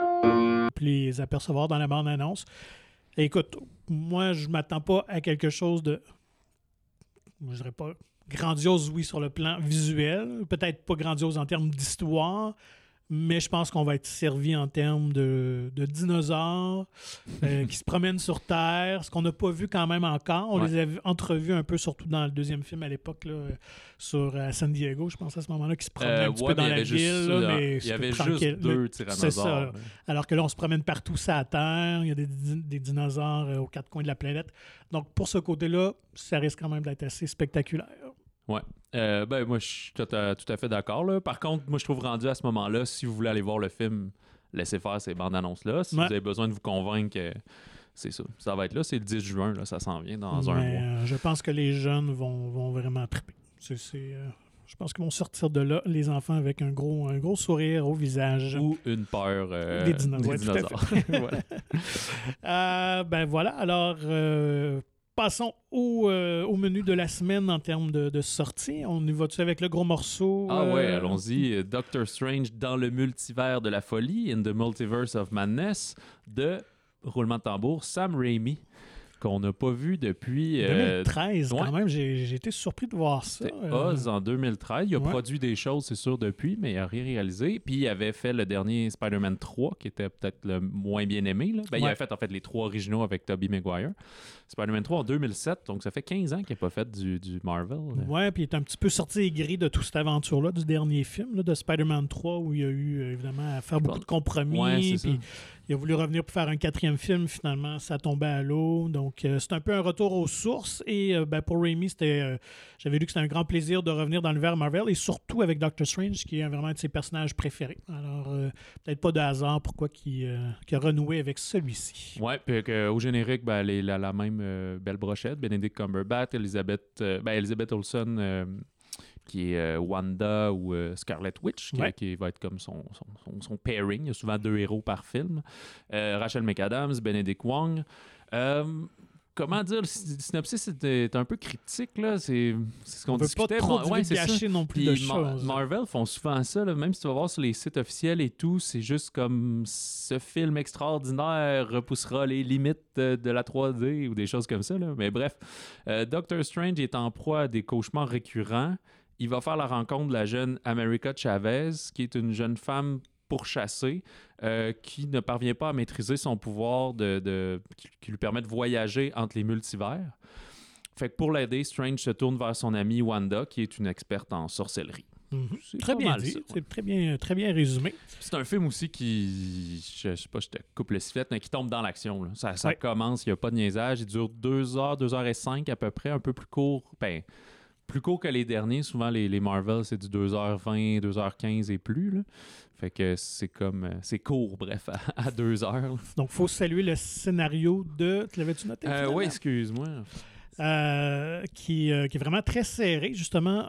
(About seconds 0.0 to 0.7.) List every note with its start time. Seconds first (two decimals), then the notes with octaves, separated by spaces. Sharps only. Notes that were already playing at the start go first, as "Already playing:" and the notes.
Already playing: F4
0.23 A#2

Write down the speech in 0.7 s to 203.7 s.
pu les apercevoir dans la bande-annonce. Écoute, moi, je m'attends pas à quelque chose de... Je dirais pas grandiose, oui, sur le plan visuel. Peut-être pas grandiose en termes d'histoire, mais je pense qu'on va être servi en termes de, de dinosaures euh, qui se promènent sur Terre, ce qu'on n'a pas vu quand même encore. On Ouais. les a vus- entrevus un peu, surtout dans le deuxième film à l'époque, euh, sur à San Diego, je pense à ce moment-là, qui se promenaient Euh, un petit ouais, peu dans mais il y la juste- ville. là, euh, mais il y avait tranquille. juste deux C'est tyrannosaures. ça. Alors que là, on se promène partout sur la Terre. Il y a des, des dinosaures euh, aux quatre coins de la planète. Donc, pour ce côté-là, ça risque quand même d'être assez spectaculaire. Ouais. Euh, ben, moi, je suis tout à, tout à fait d'accord. là. Par contre, moi, je trouve rendu à ce moment-là, si vous voulez aller voir le film, laissez faire ces bandes annonces-là. Si Ouais. vous avez besoin de vous convaincre que c'est ça, ça va être là, c'est le 10 juin, là, ça s'en vient dans un mois. euh, je pense que les jeunes vont, vont vraiment triper. C'est, c'est, euh, je pense qu'ils vont sortir de là, les enfants, avec un gros, un gros sourire au visage. Ou une peur euh, Des dinosaures. Voilà. Euh, ben voilà, alors passons au, euh, au menu de la semaine en termes de, de sortie. On y va-tu avec le gros morceau? Ah ouais, euh, allons-y. Doctor Strange dans le multivers de la folie, In the Multiverse of Madness, de roulement de tambour, Sam Raimi, qu'on n'a pas vu depuis. euh, 2013, quand ouais. même. J'ai, été surpris de voir ça. Euh, Oz en 2013. Il a ouais. produit des choses, c'est sûr, depuis, mais il n'a rien réalisé. Puis il avait fait le dernier Spider-Man 3, qui était peut-être le moins bien aimé. là. Ben, Il avait fait en fait les trois originaux avec Tobey Maguire. Spider-Man 3 en 2007, donc ça fait 15 ans qu'il n'a pas fait du, du Marvel. là. Ouais, puis il est un petit peu sorti aigri de toute cette aventure-là, du dernier film, là, de Spider-Man 3, où il a eu euh, évidemment à faire beaucoup de compromis. Ouais, ça. puis il a voulu revenir pour faire un quatrième film, finalement, ça tombait à l'eau. Donc, euh, c'est un peu un retour aux sources. Et euh, ben, pour Raimi, c'était, euh, j'avais lu que c'était un grand plaisir de revenir dans l'univers Marvel, et surtout avec Doctor Strange, qui est vraiment un de ses personnages préférés. Alors, peut-être pas de hasard pourquoi qu'il, euh, qu'il a renoué avec celui-ci. Ouais, puis au générique, ben, les- la, la même euh, belle brochette, Benedict Cumberbatch, Elizabeth, euh, ben, Elizabeth Olsen, euh, qui est euh, Wanda ou Scarlet Witch, qui, Ouais. qui va être comme son, son, son- son pairing. Il y a souvent deux héros par film. Rachel McAdams, Benedict Wong. Euh, comment dire, le sy- le synopsis est, un peu critique, là. C'est ce qu'on veut pas discutait. trop ouais, gâcher non plus de choses. Marvel font souvent ça, là, même si tu vas voir sur les sites officiels et tout, c'est juste comme ce film extraordinaire repoussera les limites de, de la 3D ou des choses comme ça. là. Mais bref, euh, Doctor Strange est en proie à des cauchemars récurrents. Il va faire la rencontre de la jeune America Chavez, qui est une jeune femme pourchassée euh, qui ne parvient pas à maîtriser son pouvoir de, de- qui, qui lui permet de voyager entre les multivers. Fait que pour l'aider, Strange se tourne vers son amie Wanda, qui est une experte en sorcellerie. C'est Très bien mal dit, ouais. c'est très bien, très bien résumé. C'est un film aussi qui, je, je sais pas, je te coupe le sifflet, mais qui tombe dans l'action. là. Ça, ça Ouais. commence, il n'y a pas de niaisage, il dure deux heures, deux heures et cinq à peu près, un peu plus court. Ben, plus court que les derniers. Souvent, les, les Marvel, c'est du 2h20, 2h15 et plus. là. Fait que c'est comme. euh, c'est court, bref, à, à 2 heures. là. Donc, il faut saluer le scénario de. Tu l'avais-tu noté? Euh, oui, excuse-moi. Euh, qui, euh, qui est vraiment très serré, justement.